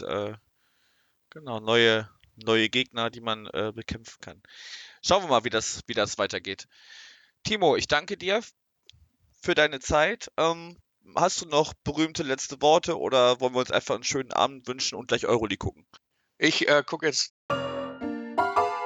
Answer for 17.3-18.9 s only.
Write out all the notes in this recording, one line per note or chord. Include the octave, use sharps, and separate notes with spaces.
F1 C#5 D6 F6 F7
A#3 D4
G4 F5 F#5 B5 C#6 F6
G#4 B4 F5 A5 B5 D6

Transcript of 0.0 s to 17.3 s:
äh, genau, neue, neue Gegner, die man äh, bekämpfen kann. Schauen wir mal, wie das, wie das weitergeht. Timo, ich danke dir für deine Zeit. Ähm, hast du noch berühmte letzte Worte oder wollen wir uns einfach einen schönen Abend wünschen und gleich Euroleague gucken? Ich äh, gucke jetzt